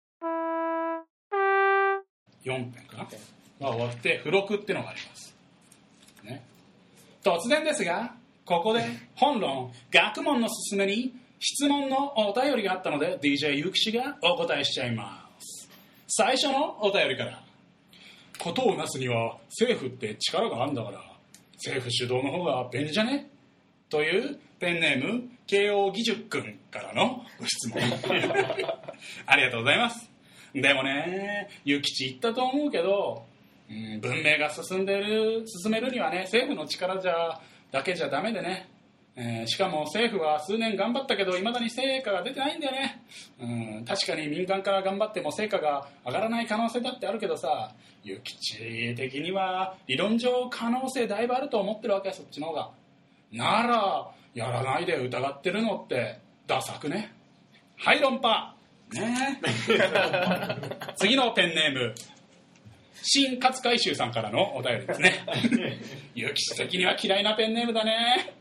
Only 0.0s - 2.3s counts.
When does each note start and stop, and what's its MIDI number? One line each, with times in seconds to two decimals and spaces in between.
0.23 0.99 64
1.33 1.96 67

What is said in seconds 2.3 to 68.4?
4編かな。が終わって付録ってのがあります。ね。突然ですがここで 本論学問の進めに質問のお便りがあったので DJ ゆきしがお答えしちゃいます。最初のお便りからことをなすには政府って力があるんだから政府主導の方が便利じゃね？というペンネーム慶応義塾君からのご質問。ありがとうございます。でもね諭吉言ったと思うけど、うん、文明が進んでる進めるにはね政府の力じゃだけじゃダメでね。えーしかも政府は数年頑張ったけどいまだに成果が出てないんだよね、うん、確かに民間から頑張っても成果が上がらない可能性だってあるけどさ諭吉的には理論上可能性だいぶあると思ってるわけそっちの方が。ならやらないで疑ってるのってダサくね。はい論破。ね。次のペンネーム。新勝海舟さんからのお便りですね。有機的には嫌いなペンネームだね。